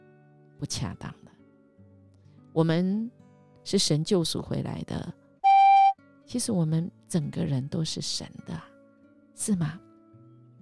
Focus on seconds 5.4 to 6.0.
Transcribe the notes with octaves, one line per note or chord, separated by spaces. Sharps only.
G5